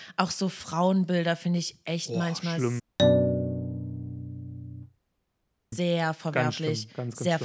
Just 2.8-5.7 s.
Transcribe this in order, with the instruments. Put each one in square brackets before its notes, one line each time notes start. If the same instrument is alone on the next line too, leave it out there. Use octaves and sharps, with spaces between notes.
[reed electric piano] F#2 B2 D4 [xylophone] D5